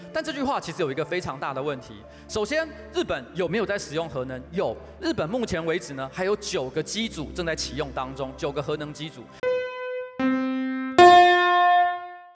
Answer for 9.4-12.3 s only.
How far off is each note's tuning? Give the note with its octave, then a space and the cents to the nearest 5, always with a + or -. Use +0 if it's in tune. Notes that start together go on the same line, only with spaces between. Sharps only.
B4 +30
C4 -5
F4 +25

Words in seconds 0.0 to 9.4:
但这句话其实有一个非常大的问题。首先，日本有没有在使用核能？有，日本目前为止呢，还有九个机组正在启用当中，九个核能机组。